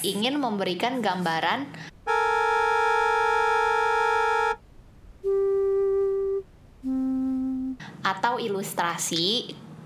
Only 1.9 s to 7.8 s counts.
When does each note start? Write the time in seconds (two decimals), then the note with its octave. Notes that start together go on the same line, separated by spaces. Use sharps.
2.07 A4 A#4 G#5
5.24 G4
6.84 C4